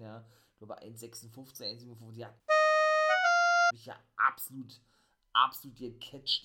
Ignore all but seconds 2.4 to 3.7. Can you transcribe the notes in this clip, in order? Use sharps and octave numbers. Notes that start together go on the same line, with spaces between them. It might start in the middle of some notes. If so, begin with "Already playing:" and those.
D#5
F#5
F5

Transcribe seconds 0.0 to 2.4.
ja, ich glaube 1,56, 1,57, die hat